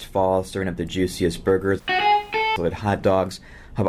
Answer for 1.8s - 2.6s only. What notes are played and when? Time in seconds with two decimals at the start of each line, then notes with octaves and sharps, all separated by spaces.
1.89 F#4
2.00 G#4
2.34 A4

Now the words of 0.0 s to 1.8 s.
fall, serving up the juiciest burgers,